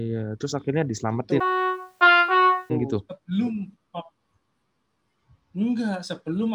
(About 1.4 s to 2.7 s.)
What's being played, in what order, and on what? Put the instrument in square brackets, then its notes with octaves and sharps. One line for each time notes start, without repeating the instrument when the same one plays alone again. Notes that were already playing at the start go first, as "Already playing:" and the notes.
Already playing: [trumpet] F#4
F4
F#4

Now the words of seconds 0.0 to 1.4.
iya. Terus akhirnya diselamatin